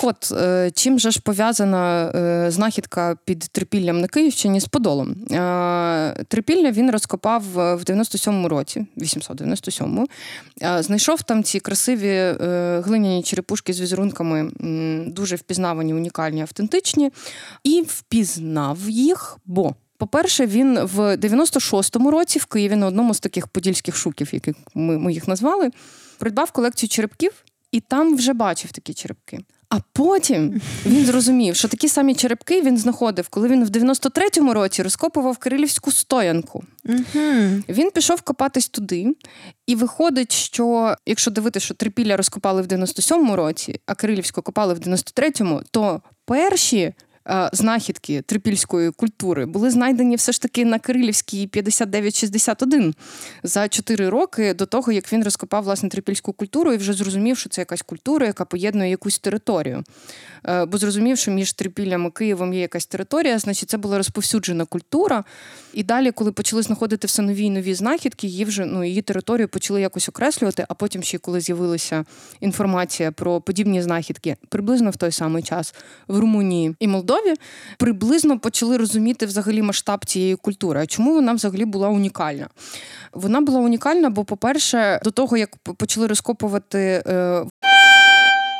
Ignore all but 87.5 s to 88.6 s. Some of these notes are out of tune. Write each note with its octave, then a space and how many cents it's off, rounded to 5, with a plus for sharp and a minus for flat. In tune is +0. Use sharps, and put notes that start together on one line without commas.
G5 +0